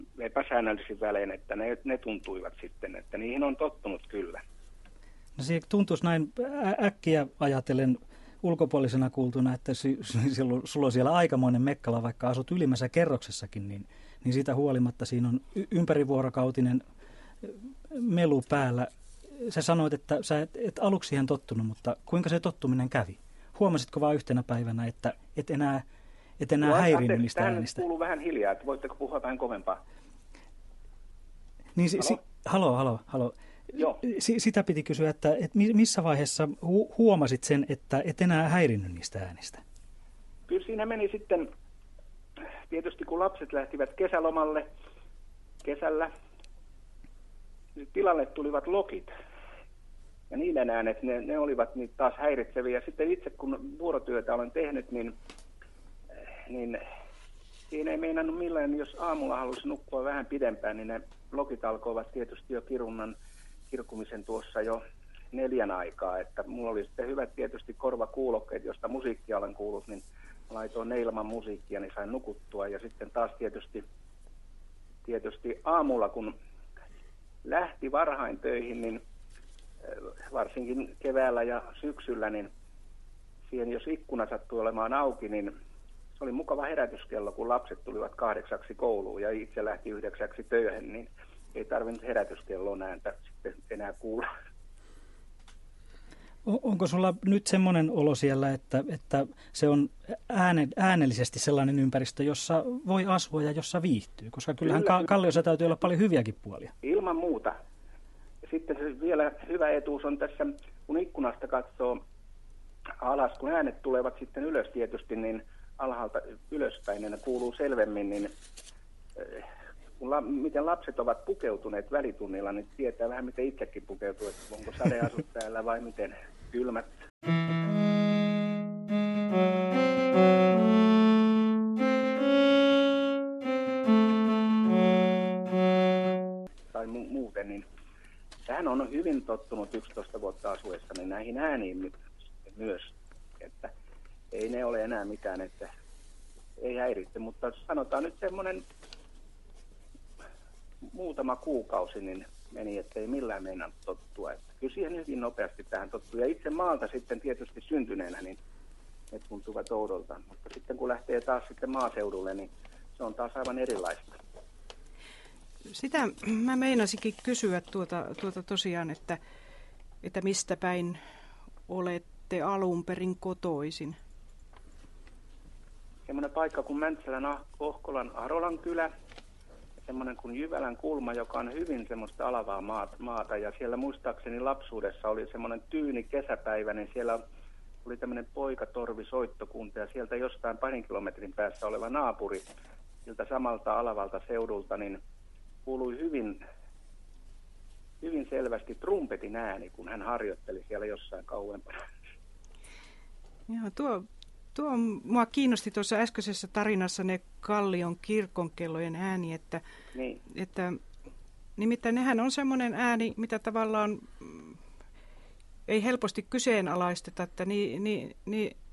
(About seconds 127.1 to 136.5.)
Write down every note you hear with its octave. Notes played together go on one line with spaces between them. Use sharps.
E3
G#3
G#3
F#3
C4
F#3
A3
C4
C#4
C4
A3
A3
F#3
F#3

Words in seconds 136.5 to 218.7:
tai mu- muuten, niin tähän on hyvin tottunut 11 vuotta asuessa niin näihin ääniin myös, että ei ne ole enää mitään, että ei häiritse, mutta sanotaan nyt semmoinen muutama kuukausi, niin meni, että ei millään meinannut tottua. Että kyllä siihen hyvin nopeasti tähän tottuu. Ja itse maalta sitten tietysti syntyneenä, niin ne tuntuvat oudolta. Mutta sitten kun lähtee taas sitten maaseudulle, niin se on taas aivan erilaista. Sitä mä meinasikin kysyä tuota, tuota tosiaan, että, että mistä päin olette alun perin kotoisin? Semmoinen paikka kuin Mäntsälän Ohkolan Arolan kylä, semmoinen kuin Jyvälän kulma, joka on hyvin semmoista alavaa maata. Ja siellä muistaakseni lapsuudessa oli semmoinen tyyni kesäpäivä, niin siellä oli tämmöinen poikatorvi soittokunta ja sieltä jostain parin kilometrin päässä oleva naapuri siltä samalta alavalta seudulta, niin kuului hyvin, hyvin selvästi trumpetin ääni, kun hän harjoitteli siellä jossain kauempana. Joo, tuo, tuo mua kiinnosti tuossa äskeisessä tarinassa ne Kallion kirkonkellojen ääni, että, niin. että nimittäin nehän on semmoinen ääni, mitä tavallaan ei helposti kyseenalaisteta, että ni, ni, ni,